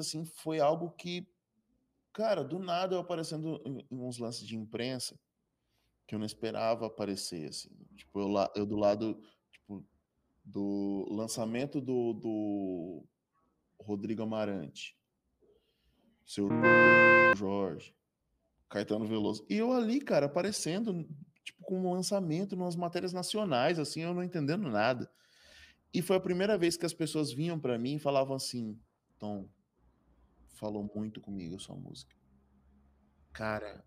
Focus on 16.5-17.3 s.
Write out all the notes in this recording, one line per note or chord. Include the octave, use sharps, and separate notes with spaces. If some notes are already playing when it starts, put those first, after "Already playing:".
Already playing: A#2 D#3 A#3
F3 C5
F3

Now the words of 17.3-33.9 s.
Jorge, Caetano Veloso. E eu ali, cara, aparecendo, tipo, com um lançamento, nas matérias nacionais, assim, eu não entendendo nada. E foi a primeira vez que as pessoas vinham para mim e falavam assim, Tom, falou muito comigo a sua música cara,